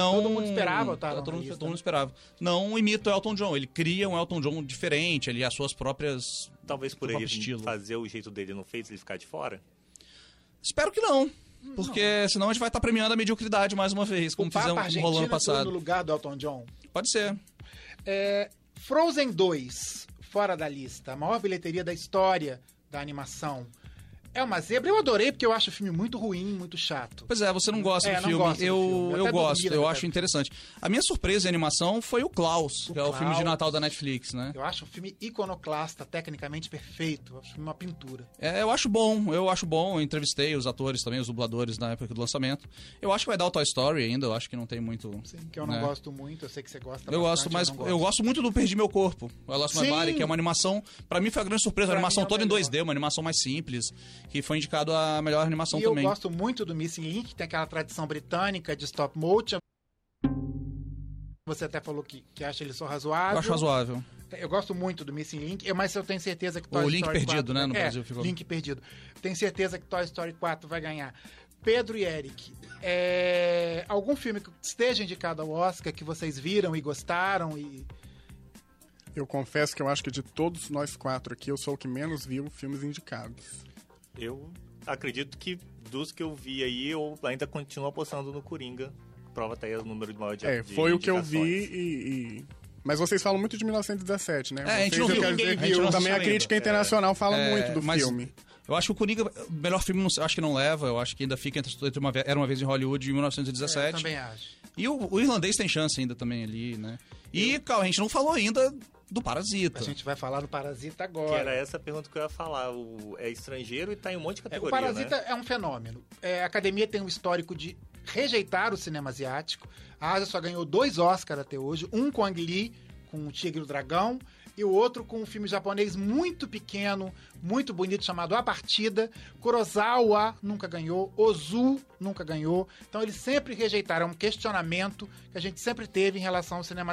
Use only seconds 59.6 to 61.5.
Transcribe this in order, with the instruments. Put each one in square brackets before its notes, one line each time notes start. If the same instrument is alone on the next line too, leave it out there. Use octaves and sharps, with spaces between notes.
[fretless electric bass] G1 C#3 C4 C#4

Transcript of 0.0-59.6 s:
não, Todo mundo esperava, tá? todo, mundo, todo mundo esperava. Não imita o Elton John, ele cria um Elton John diferente, ali, as suas próprias. Talvez por ele estilo. fazer o jeito dele não fez ele ficar de fora? Espero que não. Porque senão a gente vai estar premiando a mediocridade mais uma vez, como O fizemos rolando ano entrou no passado. lugar do Elton John. Pode ser. É, Frozen 2, fora da lista. A maior bilheteria da história da animação. É uma zebra. Eu adorei porque eu acho o filme muito ruim, muito chato. Pois é, você não gosta É, do não filme. gosto do eu filme. Eu eu gosto, eu metade acho interessante. A minha surpresa em animação foi o Klaus, O que é o filme de Klaus. Natal da Netflix, né? Eu acho o filme iconoclasta, tecnicamente perfeito. Eu acho uma pintura. É, eu acho bom, eu acho bom. Eu entrevistei os atores também, os dubladores na época do lançamento. Eu acho que vai dar o Toy Story ainda, eu acho que não tem muito. Sim, que eu não né? gosto muito. Eu sei que você gosta Eu gosto, bastante, mas não eu gosto muito do Perdi Meu Corpo, o My Sim. Body, que é uma animação, pra mim foi a grande surpresa, Pra uma animação mim é toda em melhor. 2D, uma animação mais simples, que foi indicado a melhor animação E eu também. gosto muito do Missing Link, que tem aquela tradição britânica de stop motion.